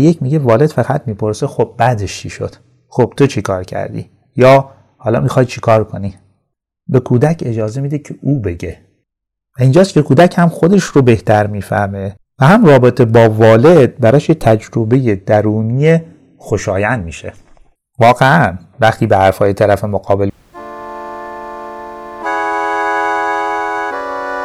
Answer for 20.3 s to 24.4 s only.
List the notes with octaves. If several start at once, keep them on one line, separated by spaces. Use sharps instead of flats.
A3 D4 F4
E4 G#4 C#5 F#5
C#4 F#4 B4 D5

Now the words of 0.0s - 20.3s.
یک میگه والد فقط می‌پرسه خب بعدش چی شد؟ خب تو چی کار کردی؟ یا حالا می‌خوای چی کار کنی؟ به کودک اجازه میده که او بگه. و اینجاست که کودک هم خودش رو بهتر می‌فهمه و هم رابطه با والد براش تجربه درونی خوشایند میشه. واقعا وقتی به حرفهای طرف مقابل